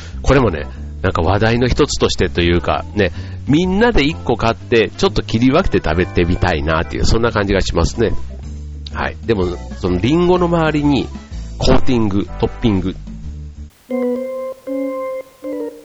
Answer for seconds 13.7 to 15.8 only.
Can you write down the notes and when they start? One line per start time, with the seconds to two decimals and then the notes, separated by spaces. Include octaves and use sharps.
13.91 B3 C5
14.03 B4
14.16 C5
14.67 C#4 C5
15.44 D4 C5
15.53 B4
15.60 A#4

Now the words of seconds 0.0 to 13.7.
これもね、なんか話題の一つとしてというか、ね、みんなで一個買って、ちょっと切り分けて食べてみたいなっていう、そんな感じがしますね。はい。でも、そのリンゴの周りに、コーティング、トッピング